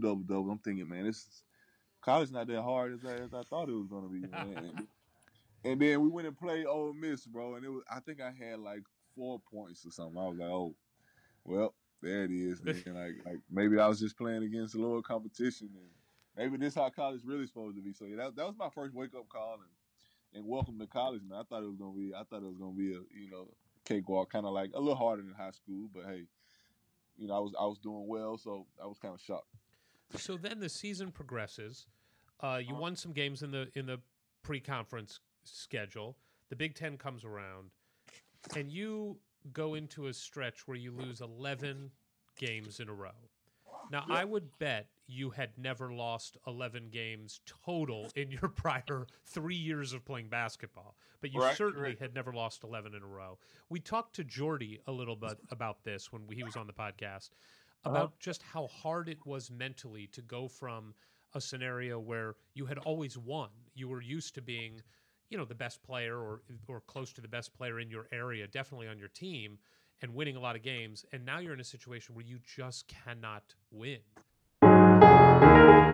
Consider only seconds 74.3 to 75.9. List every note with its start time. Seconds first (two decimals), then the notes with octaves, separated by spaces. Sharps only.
74.62 G#2 F#3 G#4
75.01 F1 G#4
75.42 D#2 D#3 G#4
75.55 A#4
75.68 G#4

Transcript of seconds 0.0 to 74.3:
double doubles. I'm thinking, man, this is, college not that hard as I, as I thought it was gonna be, man. and, and then we went and played Ole Miss, bro, and it was I think I had like four points or something. I was like, oh, well, there it is. Then, like like maybe I was just playing against a lower competition, and maybe this how college really supposed to be. So yeah, that, that was my first wake up call and and welcome to college, man. I thought it was gonna be I thought it was gonna be a you know cakewalk, kind of like a little harder than high school, but hey, you know I was I was doing well, so I was kind of shocked. So then the season progresses. Uh, you won some games in the in the pre-conference schedule. The Big Ten comes around, and you go into a stretch where you lose 11 games in a row. Now, I would bet you had never lost 11 games total in your prior three years of playing basketball, but you Right, certainly correct. had never lost 11 in a row. We talked to Jordy a little bit about this when he was on the podcast uh-huh. about just how hard it was mentally to go from a scenario where you had always won. You were used to being, you know, the best player or or close to the best player in your area, definitely on your team, and winning a lot of games. And now you're in a situation where you just cannot win.